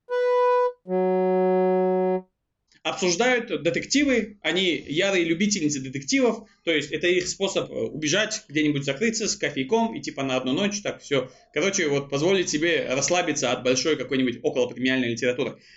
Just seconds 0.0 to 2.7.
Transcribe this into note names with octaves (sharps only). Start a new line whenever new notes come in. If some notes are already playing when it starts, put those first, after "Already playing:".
B4
F#3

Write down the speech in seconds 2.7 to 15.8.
обсуждают детективы, они ярые любительницы детективов, то есть это их способ э, убежать, где-нибудь закрыться с кофейком и типа на одну ночь, так все. Короче, вот позволить себе расслабиться от большой какой-нибудь околопремиальной литературы.